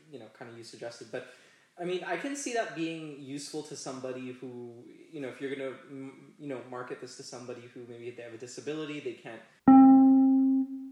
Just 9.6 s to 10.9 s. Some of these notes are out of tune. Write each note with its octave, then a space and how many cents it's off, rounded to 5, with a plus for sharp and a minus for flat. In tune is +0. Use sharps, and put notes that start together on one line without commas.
C4 +30